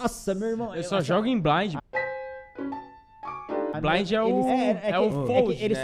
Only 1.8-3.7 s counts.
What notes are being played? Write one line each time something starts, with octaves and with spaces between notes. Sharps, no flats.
C5 G#5 B6
C#4 B4
A5
G#5 C#6 D6
D4 D#4 F4 G4 A4 B4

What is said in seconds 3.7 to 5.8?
Blind é o, eles- é, que- o é fold, eles né?